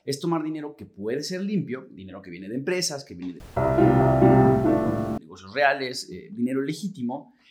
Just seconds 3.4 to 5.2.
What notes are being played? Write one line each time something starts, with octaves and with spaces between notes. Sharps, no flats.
C2
C3 G3 F4
C2
C3 G3 F4
A2
A3 D4 F4
A2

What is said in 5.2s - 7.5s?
negocios reales, eh, dinero legítimo,